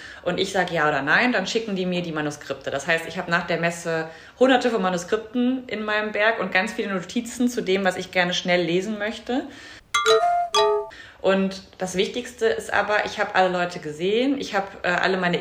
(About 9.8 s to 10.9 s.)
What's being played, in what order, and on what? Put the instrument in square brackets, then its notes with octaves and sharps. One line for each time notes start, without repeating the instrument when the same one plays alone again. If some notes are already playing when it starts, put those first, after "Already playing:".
[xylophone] D6 F6 C7
[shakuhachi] A4 [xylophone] E5 D#6 F6
[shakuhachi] F5
[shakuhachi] G#4 [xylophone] E5 A5 D6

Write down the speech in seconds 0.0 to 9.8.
Und ich sage ja oder nein, dann schicken die mir die Manuskripte. Das heißt, ich habe nach der Messe hunderte von Manuskripten in meinem Berg und ganz viele Notizen zu dem, was ich gerne schnell lesen möchte.